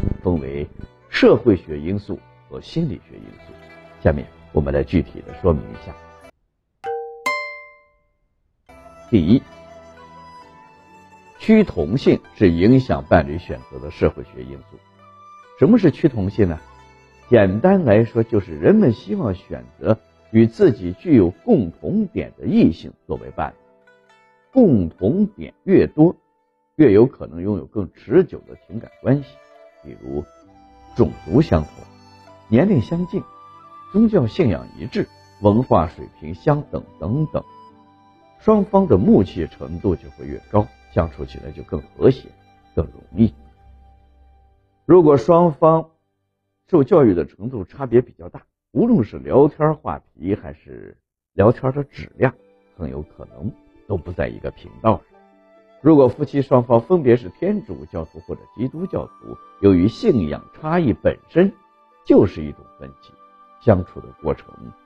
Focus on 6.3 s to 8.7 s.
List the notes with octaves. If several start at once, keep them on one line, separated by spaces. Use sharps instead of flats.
A#4 G5
D5 C6